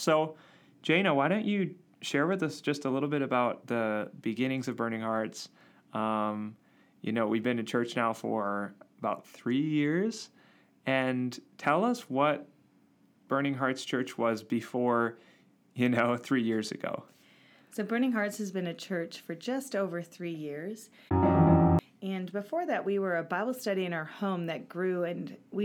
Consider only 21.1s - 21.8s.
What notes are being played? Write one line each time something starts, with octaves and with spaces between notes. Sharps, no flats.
F#2
F2
E2
F2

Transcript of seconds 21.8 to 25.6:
And before that, we were a Bible study in our home that grew, and we